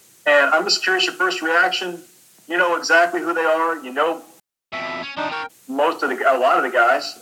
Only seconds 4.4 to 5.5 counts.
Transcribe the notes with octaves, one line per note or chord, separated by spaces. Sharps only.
F2 B2 E5
C#4
C3 F3 D4 D#4
D4 A#4 C#5 G5